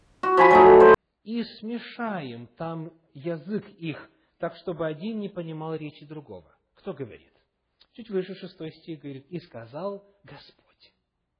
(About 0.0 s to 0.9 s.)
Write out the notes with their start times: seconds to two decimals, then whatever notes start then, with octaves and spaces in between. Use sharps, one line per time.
0.23 F#4
0.37 F3 G#5 B5
0.51 F#3 A3 D#4
0.80 C5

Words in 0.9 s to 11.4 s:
и смешаем там язык их, так, чтобы один не понимал речи другого». Кто говорит? Чуть выше шестой стих говорит, «И сказал Господь».